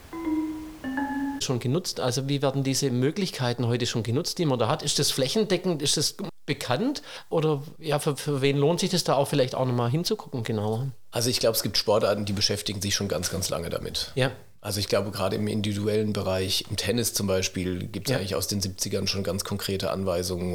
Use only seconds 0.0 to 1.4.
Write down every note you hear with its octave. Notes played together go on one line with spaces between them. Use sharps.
E4
D#4
C4
C#4